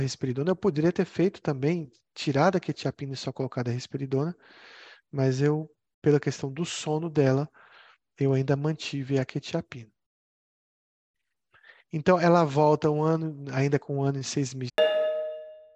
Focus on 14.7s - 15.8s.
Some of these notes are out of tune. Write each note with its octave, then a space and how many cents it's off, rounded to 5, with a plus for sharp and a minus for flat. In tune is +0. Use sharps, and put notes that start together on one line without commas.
A#4 +0 D#5 -5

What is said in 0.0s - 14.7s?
risperidona. Eu poderia ter feito também, tirado a quetiapina e só colocado a risperidona, mas eu, pela questão do sono dela, eu ainda mantive a quetiapina. Então, ela volta um ano, ainda com um ano e seis meses